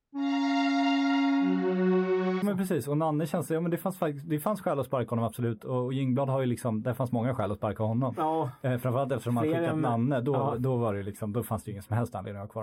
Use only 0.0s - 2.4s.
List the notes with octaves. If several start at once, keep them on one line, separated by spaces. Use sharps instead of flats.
C#4 F5 A#5
F#3 F#4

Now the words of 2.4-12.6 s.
men liksom. precis, och Nanne känns, ja men det fanns faktiskt, det fanns skäl att sparka honom absolut. Och Jingblad har ju liksom, det fanns många skäl att sparka honom. Ja, Eh, framförallt eftersom man Fler skickat Nanne, då, Ja. då var det liksom, då fanns det ju ingen som helst anledning att ha kvar